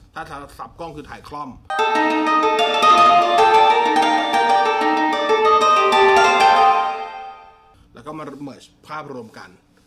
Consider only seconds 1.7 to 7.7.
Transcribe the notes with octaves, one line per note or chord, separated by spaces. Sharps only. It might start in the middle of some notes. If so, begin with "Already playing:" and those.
Already playing: D#5 G5
A4
D#4
D#4
D#5
A4
D5 F5
A4
D#5
F4
D#5
F4
D5
A4 G5
D5 A5
A#4
D#4
G5
D#4 F5
D5
A#4 G5
D5 G5
A4
D#4
D#4
D5
A4
D#5
C5 D#5
G4
G4 A5
D#5
F5
C5
A4 G5
D#5